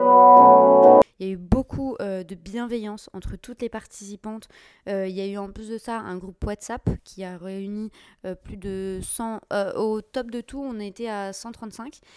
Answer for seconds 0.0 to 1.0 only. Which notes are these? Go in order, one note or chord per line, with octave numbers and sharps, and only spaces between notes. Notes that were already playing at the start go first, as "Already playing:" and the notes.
Already playing: F#3 B3 F#4 B4
B2 F#3 A3 C#4
D#3 F#3 B3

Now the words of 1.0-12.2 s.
Il y a eu beaucoup euh, de bienveillance entre toutes les participantes. Euh, il y a eu en plus de ça un groupe WhatsApp qui a réuni euh, plus de 100. au top de tout, on était à 135.